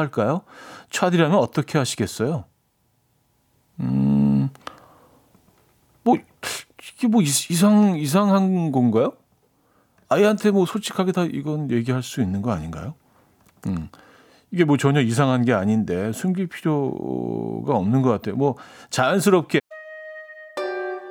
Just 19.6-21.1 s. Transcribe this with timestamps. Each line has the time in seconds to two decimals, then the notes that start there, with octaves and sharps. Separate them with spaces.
19.70 D#5
20.57 F#4 G4 D5